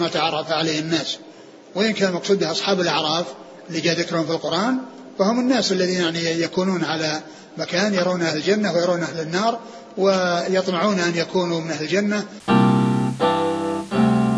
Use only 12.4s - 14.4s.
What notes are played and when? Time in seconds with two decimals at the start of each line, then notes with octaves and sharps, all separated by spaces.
12.48 C2 A#2 G3 D4 G4
13.20 G2 E3 G3 D4
13.91 D2 C3 G3